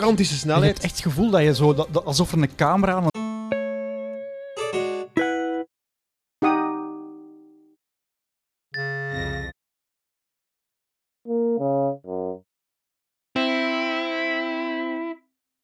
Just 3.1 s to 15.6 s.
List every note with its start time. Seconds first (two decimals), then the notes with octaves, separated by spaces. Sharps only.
3.15 A3
3.52 C#5
4.57 G#4 A4 D5
4.73 G#3 D4 F#4
5.17 E4 B4 F#5 G#5
6.42 D#4 G4 F#5 D#6
8.74 C#3 A6
9.12 C2 F2 A#6
11.28 A#3
11.59 C#3
12.06 F#2
13.36 C4 E4